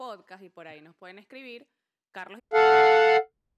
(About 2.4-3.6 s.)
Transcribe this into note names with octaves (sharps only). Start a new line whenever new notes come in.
A4 F5 F#5